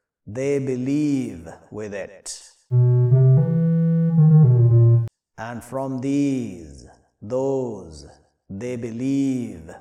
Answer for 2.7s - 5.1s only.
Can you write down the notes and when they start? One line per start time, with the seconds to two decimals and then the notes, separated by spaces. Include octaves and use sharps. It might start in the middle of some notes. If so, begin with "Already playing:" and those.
Already playing: B2
3.11 C3
3.37 E3
4.17 D#3
4.30 D#3
4.43 B2
4.57 A#2
4.70 A#2